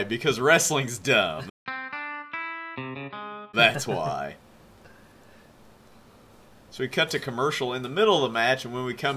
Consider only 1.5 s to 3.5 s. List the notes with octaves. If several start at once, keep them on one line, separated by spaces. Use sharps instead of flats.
C4
D4
E4
C3
C#3
G#3